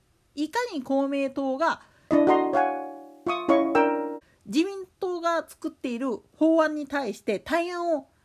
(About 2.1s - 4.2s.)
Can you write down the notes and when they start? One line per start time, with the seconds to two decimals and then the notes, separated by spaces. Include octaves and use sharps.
2.11 D4 E4 D#5
2.27 F#4 A4 D#5 A#5 C6
2.53 C#5 F5 F#5 G#5
3.27 F4 E5 C#6 D#6
3.48 C#4 E4 C#5 D#5 F5 C#6
3.75 D4 A#4 G5 E6